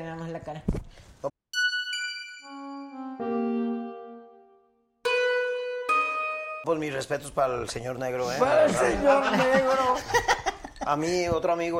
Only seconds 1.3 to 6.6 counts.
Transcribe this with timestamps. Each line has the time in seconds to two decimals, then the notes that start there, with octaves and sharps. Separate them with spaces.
1.53 F#6
1.93 D7
2.42 C#4
2.89 C4
3.20 A#3 G4
5.05 B4
5.89 D#5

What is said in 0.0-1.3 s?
nada más la cara. No,